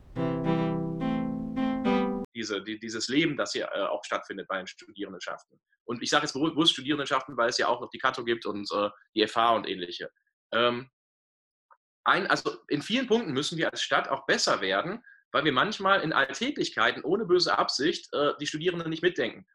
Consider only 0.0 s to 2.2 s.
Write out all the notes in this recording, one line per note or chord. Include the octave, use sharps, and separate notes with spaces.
C3 E3
E3 G3
A3 C4
A3 C4
G3 B3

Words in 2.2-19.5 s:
diese, die, dieses Leben, das hier äh, auch stattfindet bei den Studierendenschaften. Und ich sage jetzt bewusst Studierendenschaften, weil es ja auch noch die Kato gibt und äh, die FH und ähnliche. Ähm, ein, also in vielen Punkten müssen wir als Stadt auch besser werden, weil wir manchmal in Alltäglichkeiten ohne böse Absicht äh, die Studierenden nicht mitdenken.